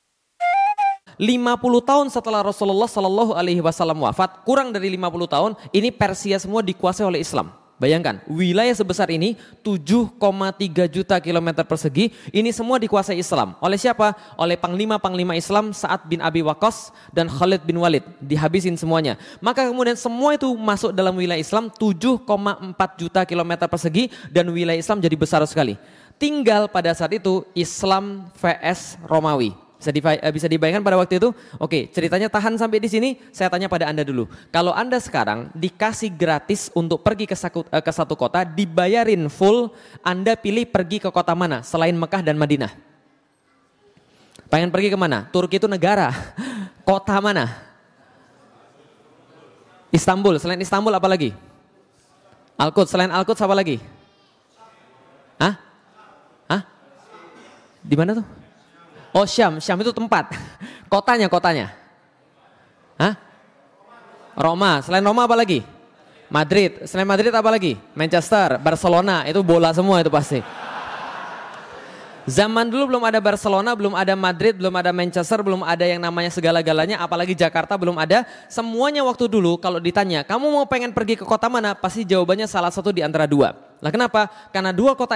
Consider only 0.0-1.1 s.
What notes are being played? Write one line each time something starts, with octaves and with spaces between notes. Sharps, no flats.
F5
G5
G#5
G#5
G5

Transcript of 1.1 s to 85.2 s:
50 tahun setelah Rasulullah Shallallahu alaihi wasallam wafat, kurang dari 50 tahun, ini Persia semua dikuasai oleh Islam. Bayangkan, wilayah sebesar ini 7,3 juta kilometer persegi, ini semua dikuasai Islam. Oleh siapa? Oleh panglima-panglima Islam Sa'ad bin Abi Waqqas dan Khalid bin Walid. Dihabisin semuanya. Maka kemudian semua itu masuk dalam wilayah Islam 7,4 juta kilometer persegi dan wilayah Islam jadi besar sekali. Tinggal pada saat itu Islam vs Romawi. Bisa, eh, bisa dibayangkan pada waktu itu? Oke, ceritanya tahan sampai di sini. Saya tanya pada Anda dulu. Kalau Anda sekarang dikasih gratis untuk pergi ke, saku, eh, ke satu kota, dibayarin full, Anda pilih pergi ke kota mana selain Mekah dan Madinah? Pengen pergi ke mana? Turki itu negara. Kota mana? Istanbul. Selain Istanbul apa lagi? Al-Quds. Selain Al-Quds apa lagi? Hah? Hah? Di mana tuh? Oh Syam, Syam itu tempat. Kotanya, kotanya. Hah? Roma, selain Roma apa lagi? Madrid, selain Madrid apa lagi? Manchester, Barcelona, itu bola semua itu pasti. Zaman dulu belum ada Barcelona, belum ada Madrid, belum ada Manchester, belum ada yang namanya segala-galanya, apalagi Jakarta belum ada. Semuanya waktu dulu kalau ditanya, kamu mau pengen pergi ke kota mana? Pasti jawabannya salah satu di antara dua. Nah kenapa? Karena dua kota